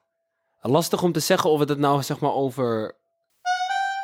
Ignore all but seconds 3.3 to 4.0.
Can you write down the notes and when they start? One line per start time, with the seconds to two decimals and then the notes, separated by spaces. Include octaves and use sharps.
3.46 F#5
3.69 G5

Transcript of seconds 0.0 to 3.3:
lastig om te zeggen of we het nou, zeg maar, over